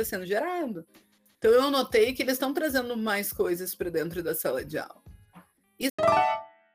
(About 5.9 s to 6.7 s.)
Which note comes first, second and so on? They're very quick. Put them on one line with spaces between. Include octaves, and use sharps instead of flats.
D#5 E5 D6 A5 F#5